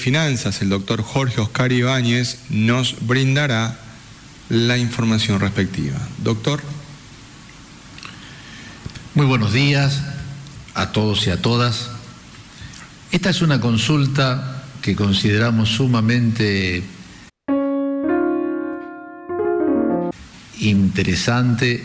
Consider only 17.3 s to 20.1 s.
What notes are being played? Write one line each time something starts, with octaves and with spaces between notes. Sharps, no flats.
C#4
D#4
F4
F4
G#4
F4
D#4
C#4
A#3
F3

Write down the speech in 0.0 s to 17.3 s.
Finanzas, el doctor Jorge Oscar Ibáñez, nos brindará la información respectiva. Doctor. Muy buenos días a todos y a todas. Esta es una consulta que consideramos sumamente